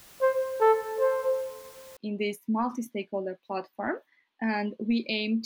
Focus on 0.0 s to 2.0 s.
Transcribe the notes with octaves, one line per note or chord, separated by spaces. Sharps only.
C5
A4
C5